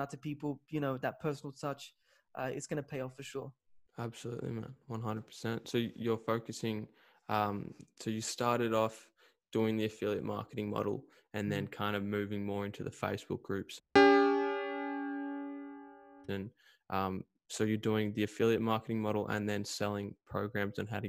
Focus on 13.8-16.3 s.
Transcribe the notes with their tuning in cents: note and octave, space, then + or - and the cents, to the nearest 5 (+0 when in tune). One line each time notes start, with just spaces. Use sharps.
C#4 +35 G4 +35